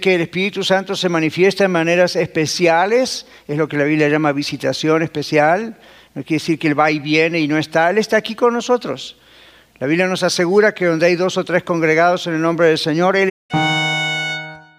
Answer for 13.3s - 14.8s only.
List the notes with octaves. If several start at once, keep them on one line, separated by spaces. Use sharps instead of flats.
D#3 F#5